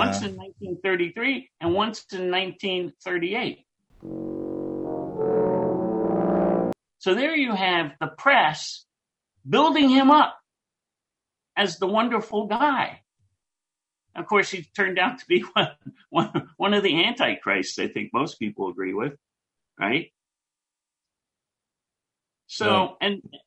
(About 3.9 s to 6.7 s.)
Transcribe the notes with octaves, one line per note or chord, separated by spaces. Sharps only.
F#1
D#2
F1 F#3 A4
A2
A#1 G3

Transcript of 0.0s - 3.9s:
Once in 1933 and once in 1938.